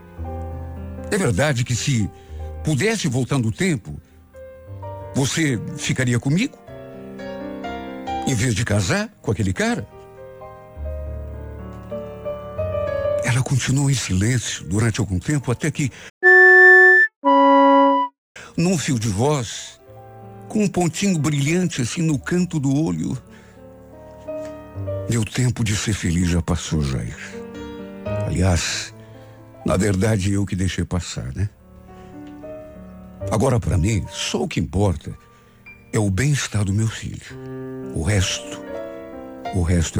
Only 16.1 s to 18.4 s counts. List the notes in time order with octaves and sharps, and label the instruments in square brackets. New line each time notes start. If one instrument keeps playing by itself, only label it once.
[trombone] F#4 [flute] A6
[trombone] C#4 [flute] B5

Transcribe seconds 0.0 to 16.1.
É verdade que se pudesse voltar no tempo, você ficaria comigo? Em vez de casar com aquele cara? Ela continuou em silêncio durante algum tempo, até que,